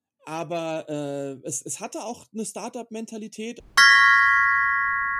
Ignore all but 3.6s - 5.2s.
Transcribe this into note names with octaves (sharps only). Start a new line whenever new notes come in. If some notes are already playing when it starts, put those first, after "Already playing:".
C#6 F6 G#6 A#6 B6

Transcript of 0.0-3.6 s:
aber äh, es, es hatte auch eine Startup-Mentalität.